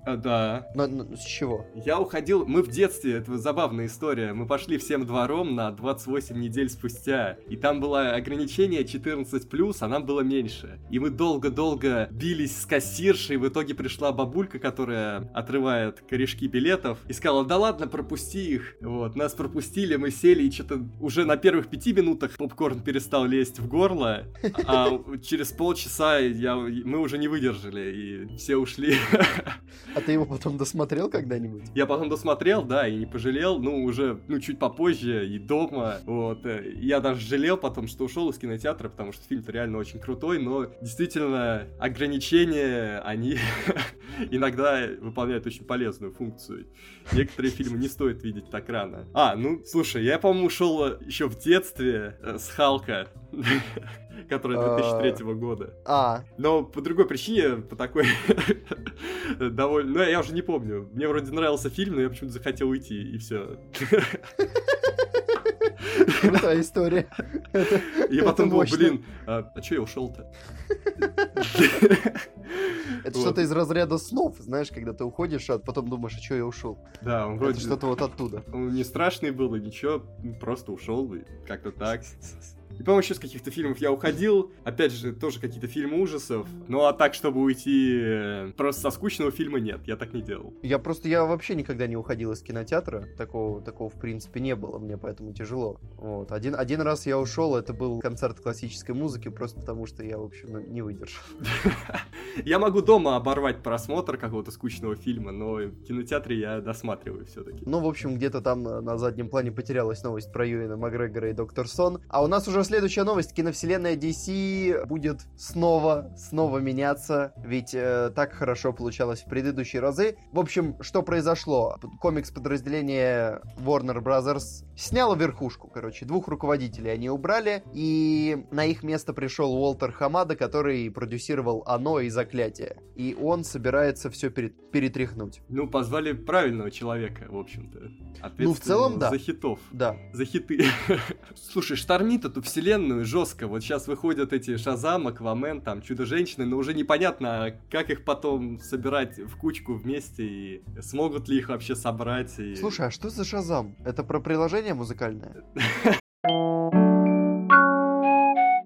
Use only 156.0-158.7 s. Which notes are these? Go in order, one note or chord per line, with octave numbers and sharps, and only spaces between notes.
E3 F5 G7
F#3 A3 D4
D7
C#4 C#6 F6 F#6
G#5
F#5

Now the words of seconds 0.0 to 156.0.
А, да. На, на, с чего? Я уходил... Мы в детстве, это забавная история, мы пошли всем двором на 28 недель спустя, и там было ограничение 14+, а нам было меньше. И мы долго-долго бились с кассиршей, в итоге пришла бабулька, которая отрывает корешки билетов, и сказала, да ладно, пропусти их. Вот, нас пропустили, мы сели, и что-то уже на первых пяти минутах попкорн перестал лезть в горло, а через полчаса я, мы уже не выдержали, и все ушли. А ты его потом досмотрел когда-нибудь? Я потом досмотрел, да, и не пожалел, ну, уже, ну, чуть попозже, и дома, вот. Я даже жалел потом, что ушел из кинотеатра, потому что фильм-то реально очень крутой, но действительно ограничения, они иногда выполняют очень полезную функцию. Некоторые фильмы не стоит видеть так рано. А, ну, слушай, я, по-моему, ушел еще в детстве э, с Халка. 2003 а, года. А. Но по другой причине, по такой довольно... Ну, я уже не помню. Мне вроде нравился фильм, но я почему-то захотел уйти, и все. Крутая история. И потом был, блин, а, а что я ушел-то? Это что-то из разряда снов, знаешь, когда ты уходишь, а потом думаешь, а что я ушел? Да, он вроде... что-то вот оттуда. Он не страшный был, и ничего, просто ушел, и как-то так. И, по-моему, еще с каких-то фильмов я уходил. Опять же, тоже какие-то фильмы ужасов. Ну, а так, чтобы уйти э, просто со скучного фильма, нет, я так не делал. Я просто, я вообще никогда не уходил из кинотеатра. Такого, такого в принципе, не было. Мне поэтому тяжело. Вот. Один, один раз я ушел, это был концерт классической музыки, просто потому что я, в общем, ну, не выдержал. Я могу дома оборвать просмотр какого-то скучного фильма, но в кинотеатре я досматриваю все-таки. Ну, в общем, где-то там на заднем плане потерялась новость про Юэна Макгрегора и Доктор Сон. А у нас уже следующая новость. Киновселенная DC будет снова, снова меняться, ведь э, так хорошо получалось в предыдущие разы. В общем, что произошло? Комикс подразделения Warner Brothers сняло верхушку, короче, двух руководителей они убрали, и на их место пришел Уолтер Хамада, который продюсировал «Оно» и «Заклятие». И он собирается все перед, перетряхнуть. Ну, позвали правильного человека, в общем-то. Ну, в целом, да. За хитов. Да. За хиты. Слушай, штормит эту вселенную жестко. Вот сейчас выходят эти Шазам, Аквамен, там, Чудо-женщины, но уже непонятно, как их потом собирать в кучку вместе, и смогут ли их вообще собрать. И... Слушай, а что за Шазам? Это про приложение музыкальное?